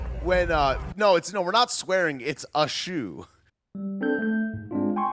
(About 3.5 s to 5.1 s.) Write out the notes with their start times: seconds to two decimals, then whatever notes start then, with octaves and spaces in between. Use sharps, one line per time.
3.75 G3
4.01 C4 D4 A4 G6
4.19 A3 G6
4.54 G#2
4.71 G#3 C4 D4 F4
4.96 G5 G#5 C6 C#6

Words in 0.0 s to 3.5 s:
when uh no, it's no, we're not swearing, it's a shoe.